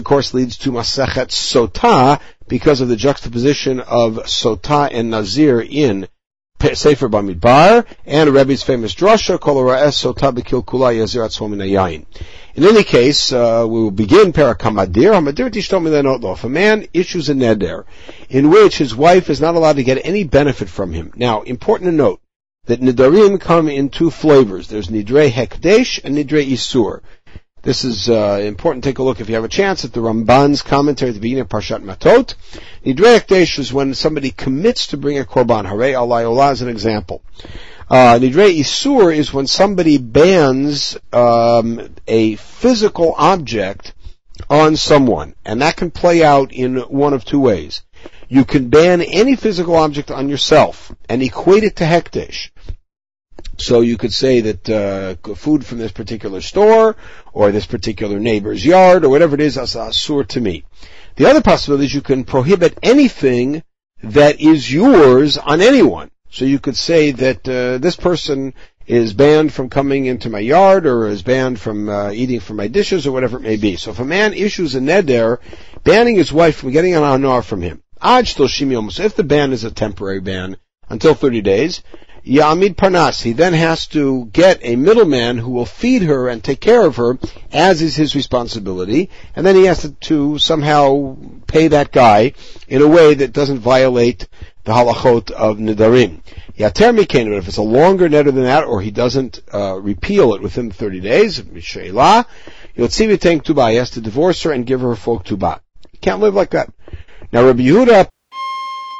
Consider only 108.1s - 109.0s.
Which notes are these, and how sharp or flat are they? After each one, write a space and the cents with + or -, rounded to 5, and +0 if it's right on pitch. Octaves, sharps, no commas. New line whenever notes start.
C6 +25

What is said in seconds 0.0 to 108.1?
course leads to Masechet Sota, because of the juxtaposition of Sota and Nazir in Sefer Bamidbar, and Rebbe's famous drasha, Kol Sota Bekil Kula Yazir Atzom In any case, uh, we will begin Parakamadir. Hamadir Tishtom If a man issues a neder, in which his wife is not allowed to get any benefit from him. Now, important to note, that nidarim come in two flavors. There's nidre hekdesh and nidre isur. This is uh, important. Take a look if you have a chance at the Ramban's commentary at the beginning of Parshat Matot. Nidre hekdesh is when somebody commits to bring a korban. Harei alai is an example. Uh, nidre isur is when somebody bans um, a physical object on someone, and that can play out in one of two ways. You can ban any physical object on yourself and equate it to hekdesh. So you could say that uh, food from this particular store or this particular neighbor's yard or whatever it is, asur to me. The other possibility is you can prohibit anything that is yours on anyone. So you could say that uh, this person is banned from coming into my yard or is banned from uh, eating from my dishes or whatever it may be. So if a man issues a neder, banning his wife from getting an honor from him, if the ban is a temporary ban until 30 days, Yamid Parnas, he then has to get a middleman who will feed her and take care of her, as is his responsibility, and then he has to, to somehow pay that guy in a way that doesn't violate the halachot of Nidarim. Yater Mikain, but if it's a longer neder than that, or he doesn't uh, repeal it within 30 days, Mishayla, Yotzivi Tank Tuba, he has to divorce her and give her full Tuba. He can't live like that. Now Rabbi Yehuda